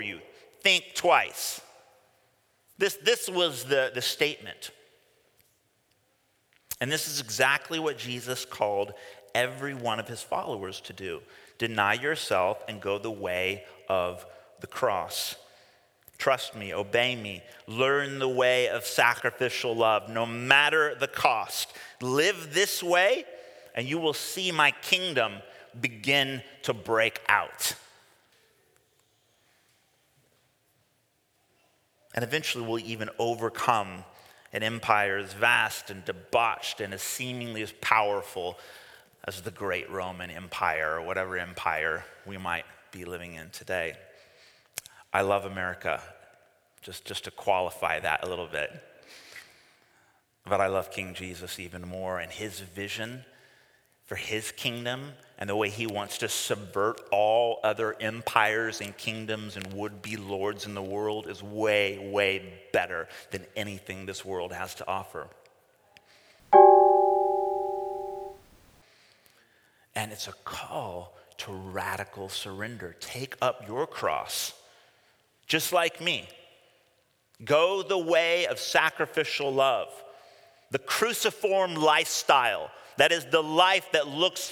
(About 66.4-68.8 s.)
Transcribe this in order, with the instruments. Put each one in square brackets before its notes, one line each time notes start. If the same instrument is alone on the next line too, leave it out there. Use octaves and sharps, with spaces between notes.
[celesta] F#4 G4 D5 G5 G#5